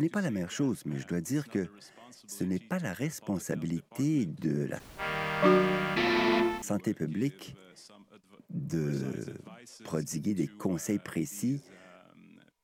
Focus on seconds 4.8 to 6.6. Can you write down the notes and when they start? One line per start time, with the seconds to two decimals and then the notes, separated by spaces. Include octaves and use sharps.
4.97 D#3 G3 A#3
5.42 F#3 D4 F#4
5.97 B2 A3 F4 A4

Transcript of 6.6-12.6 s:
santé publique de prodiguer des conseils précis